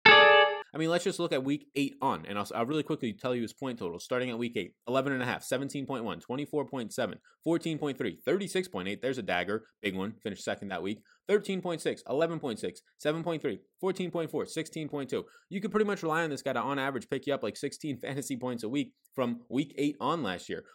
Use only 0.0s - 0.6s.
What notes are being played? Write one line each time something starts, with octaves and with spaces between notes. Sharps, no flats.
G#4 A4 D5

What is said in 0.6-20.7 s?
I mean, let's just look at week eight on, and I'll, I'll really quickly tell you his point total. Starting at week eight 11 and a half, 17.1, 24.7, 14.3, 36.8. There's a dagger, big one, finished second that week. 13.6, 11.6, 7.3, 14.4, 16.2. You could pretty much rely on this guy to, on average, pick you up like 16 fantasy points a week from week 8 on last year.